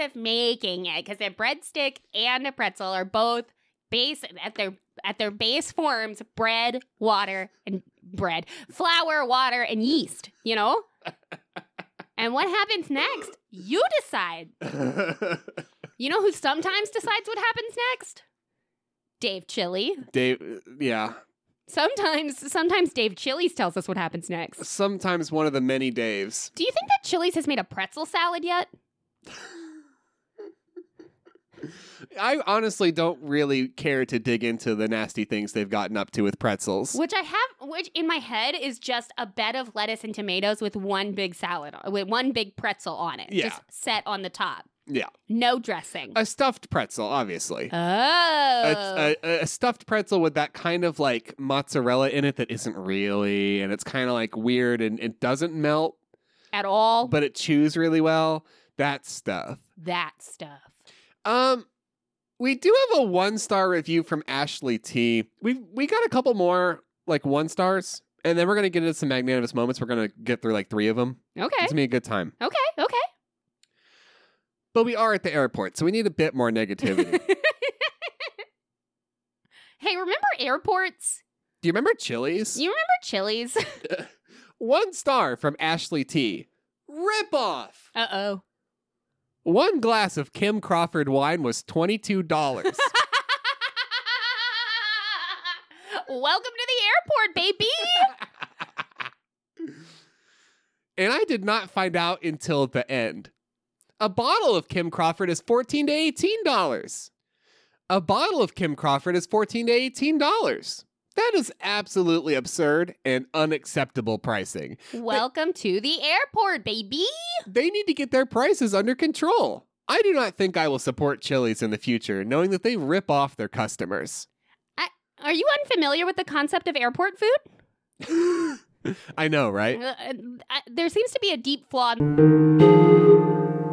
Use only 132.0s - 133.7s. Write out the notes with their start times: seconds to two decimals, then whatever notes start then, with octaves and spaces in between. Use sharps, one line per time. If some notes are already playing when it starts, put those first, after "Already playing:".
Already playing: D3
132.18 D#3
132.60 F3 G#4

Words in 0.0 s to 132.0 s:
of making it because a breadstick and a pretzel are both base at their at their base forms bread, water, and bread, flour, water, and yeast. You know. and what happens next? You decide. You know who sometimes decides what happens next? Dave Chili. Dave, yeah. Sometimes, sometimes Dave Chili's tells us what happens next. Sometimes one of the many Daves. Do you think that Chili's has made a pretzel salad yet? I honestly don't really care to dig into the nasty things they've gotten up to with pretzels. Which I have, which in my head is just a bed of lettuce and tomatoes with one big salad, with one big pretzel on it, Yeah. just set on the top, Yeah. no dressing. A stuffed pretzel, obviously. oh, a, a, a stuffed pretzel with that kind of like mozzarella in it that isn't really, and it's kind of like weird and it doesn't melt, at all but it chews really well. That stuff. that stuff. Um, we do have a one star review from Ashley T. We we got a couple more like one stars, and then we're gonna get into some magnanimous moments. We're gonna get through like three of them. Okay, It's gonna be a good time. okay, okay. But we are at the airport, so we need a bit more negativity. Hey, remember airports? do you remember Chili's? You remember Chili's? One star from Ashley T. Rip off. uh oh. One glass of Kim Crawford wine was $22. Welcome to the airport, baby. and I did not find out until the end. A bottle of Kim Crawford is 14 to $18. A bottle of Kim Crawford is 14 to $18. That is absolutely absurd and unacceptable pricing. Welcome to the airport, baby. They need to get their prices under control. I do not think I will support Chili's in the future, knowing that they rip off their customers. Are you unfamiliar with the concept of airport food? I know, right? Uh, uh, there seems to be a deep flaw in